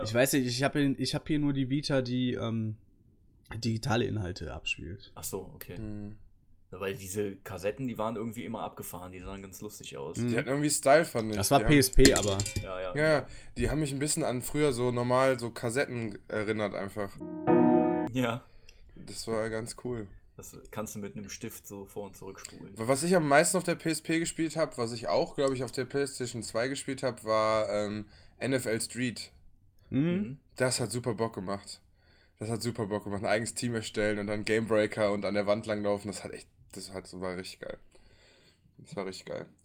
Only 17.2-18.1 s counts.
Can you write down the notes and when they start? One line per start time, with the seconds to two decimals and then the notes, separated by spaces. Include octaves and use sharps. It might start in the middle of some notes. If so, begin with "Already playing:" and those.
Already playing: F3 D#4
17.47 F3 B3 D#4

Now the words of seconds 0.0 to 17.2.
Ich weiß nicht, ich habe ich hab hier nur die Vita, die ähm, digitale Inhalte abspielt. Ach so, okay. Hm. Weil diese Kassetten, die waren irgendwie immer abgefahren, die sahen ganz lustig aus. Die hatten irgendwie Style, fand ich. Das war die haben, PSP, aber Ja, ja. Ja, die haben mich ein bisschen an früher so normal so Kassetten erinnert einfach.